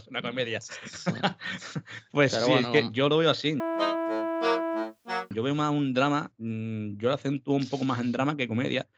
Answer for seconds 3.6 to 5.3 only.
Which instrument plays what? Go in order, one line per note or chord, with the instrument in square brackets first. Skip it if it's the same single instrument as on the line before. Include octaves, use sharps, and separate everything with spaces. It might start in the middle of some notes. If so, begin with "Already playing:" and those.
Already playing: [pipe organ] E4
[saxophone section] F3 G#3 C4 D#4
A2
F#3 A#3
A2
F#3 A#3